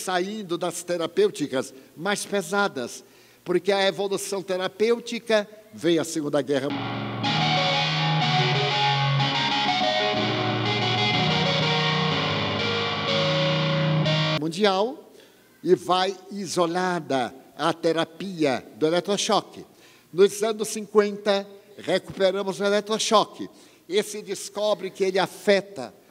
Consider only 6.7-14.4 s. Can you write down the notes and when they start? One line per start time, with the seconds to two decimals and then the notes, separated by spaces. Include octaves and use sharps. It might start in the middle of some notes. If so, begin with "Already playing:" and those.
Already playing: A#2 G#3 C#4 G#5
7.24 D#3 A#3 D#4 G#5
7.41 F#5
7.57 C#5
7.73 G#5
8.22 C#3 A#3 F#5
8.39 F#4
8.55 G#4
8.71 G#5
9.19 A#2 G#3 C#4 G#5
9.35 A#5
9.51 G#5
9.68 F#5
9.83 D#5
10.00 G#4
10.16 A#2 G#3 D#4 F#4
10.65 G#4
10.82 F#4
10.98 G#4
11.13 F#2 D#3 F#3 C#4 F#4
11.30 A#4
11.46 C#5
11.62 A#4
12.11 G#2 G#3 C#4
12.59 A#4
13.08 D#3 F#3 D#4 C#5
14.05 D#3 G#3 D#4 D#5